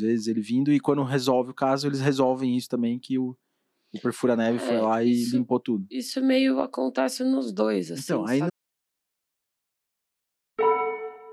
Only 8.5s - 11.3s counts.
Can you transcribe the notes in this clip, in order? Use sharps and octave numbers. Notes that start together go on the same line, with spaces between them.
A4 F#5 B5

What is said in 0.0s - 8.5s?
vezes ele vindo, e quando resolve o caso, eles resolvem isso também, que o, o Perfura-Neve é, foi lá e limpou tudo. Isso meio acontece nos dois, assim, Então, aí sabe?